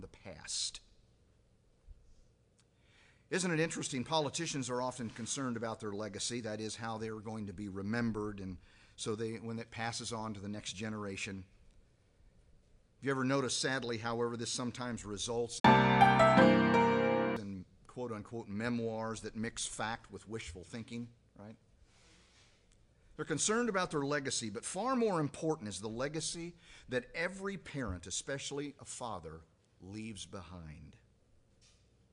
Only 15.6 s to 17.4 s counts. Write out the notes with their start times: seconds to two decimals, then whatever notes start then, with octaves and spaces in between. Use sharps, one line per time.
15.64 C2 C3 G3 A#3 A5
16.01 G5
16.19 E5
16.37 G2 E3 A#3 C5
16.74 A#4